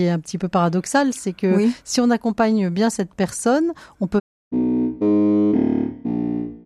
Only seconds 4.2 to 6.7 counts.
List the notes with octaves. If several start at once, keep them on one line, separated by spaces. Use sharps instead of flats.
B1
G#2
D1
A#1